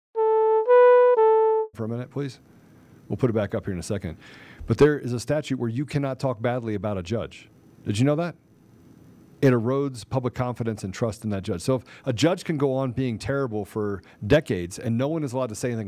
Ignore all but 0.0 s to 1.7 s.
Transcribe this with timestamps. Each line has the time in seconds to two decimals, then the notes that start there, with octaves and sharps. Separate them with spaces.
0.17 A4
0.68 B4
1.17 A4